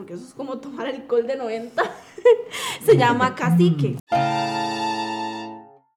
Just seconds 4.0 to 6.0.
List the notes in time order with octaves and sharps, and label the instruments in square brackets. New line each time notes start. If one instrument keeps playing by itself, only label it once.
[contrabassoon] A2 [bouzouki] C#3 G5 [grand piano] F5 [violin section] A5 A#5